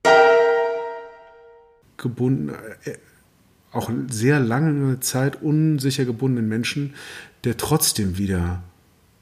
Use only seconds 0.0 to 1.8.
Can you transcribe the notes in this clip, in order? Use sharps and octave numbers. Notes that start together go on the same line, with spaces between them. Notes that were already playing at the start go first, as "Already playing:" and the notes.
A#4 E5 G5 A#5